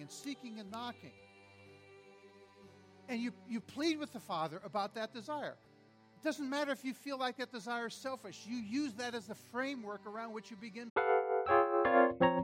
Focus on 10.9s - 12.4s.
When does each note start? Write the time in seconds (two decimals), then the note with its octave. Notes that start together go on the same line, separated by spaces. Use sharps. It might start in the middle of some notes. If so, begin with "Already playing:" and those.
10.96 G4 A4 B4 F5 F#5
11.46 F4 G#4 C#5 G5 E6
11.85 C4 F4 A#4 C#5 D5 F5
12.20 F3 C4 C#5 A#5